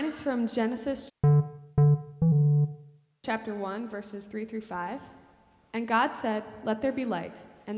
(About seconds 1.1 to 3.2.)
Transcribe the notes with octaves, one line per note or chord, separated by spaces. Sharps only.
D3
D3
E3
D3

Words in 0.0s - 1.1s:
is from Genesis